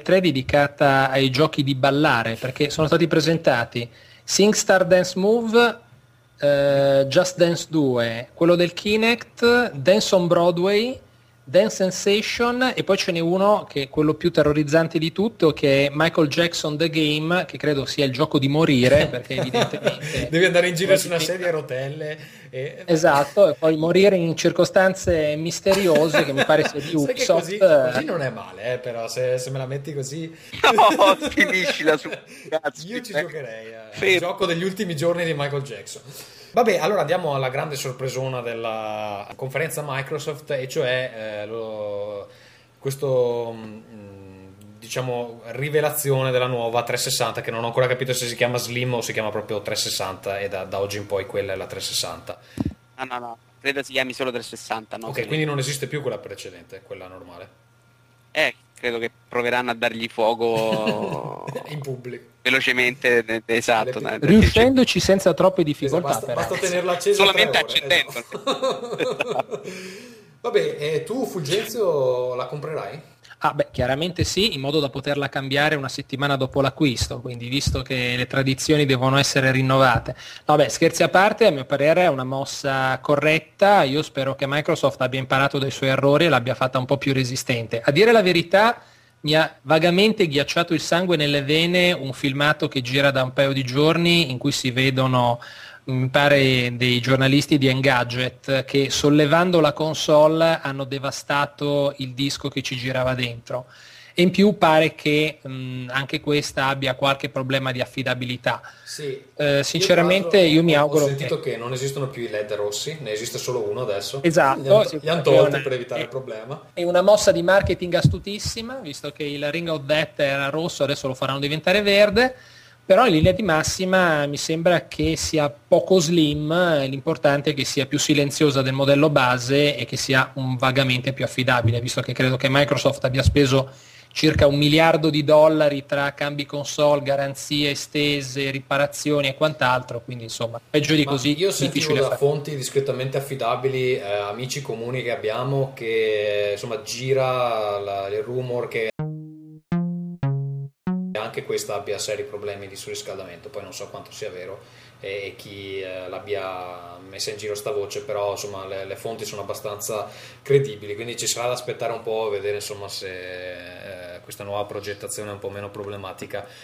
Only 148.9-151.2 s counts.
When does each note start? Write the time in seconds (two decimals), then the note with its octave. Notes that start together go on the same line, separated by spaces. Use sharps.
148.99 D#3
149.72 F3
150.23 C#3
150.87 F#3